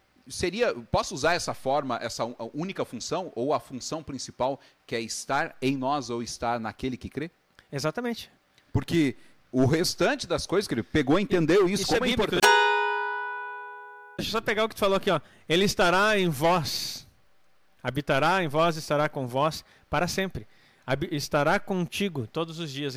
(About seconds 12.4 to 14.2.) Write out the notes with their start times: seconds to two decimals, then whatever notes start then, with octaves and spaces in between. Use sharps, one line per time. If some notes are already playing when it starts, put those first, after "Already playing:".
12.43 G#4 B4 A#5